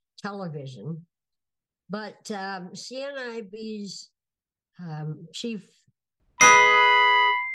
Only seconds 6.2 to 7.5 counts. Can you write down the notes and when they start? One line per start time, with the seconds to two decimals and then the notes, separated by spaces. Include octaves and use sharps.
6.41 G#4 B4 D#5 B5 C7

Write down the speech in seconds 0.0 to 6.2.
television. But um, CNIB's um, chief